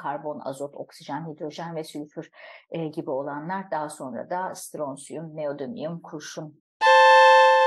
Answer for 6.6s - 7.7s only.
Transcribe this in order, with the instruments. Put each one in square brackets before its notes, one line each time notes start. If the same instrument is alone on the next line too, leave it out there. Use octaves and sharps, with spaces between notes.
[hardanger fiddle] C5 A5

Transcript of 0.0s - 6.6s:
karbon, azot, oksijen, hidrojen ve sülfür e, gibi olanlar daha sonra da stronsiyum, neodymium, kurşun